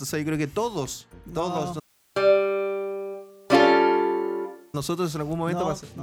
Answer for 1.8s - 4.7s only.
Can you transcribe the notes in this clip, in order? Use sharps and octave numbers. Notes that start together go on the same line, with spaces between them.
G3
G3 C#4 F4 A4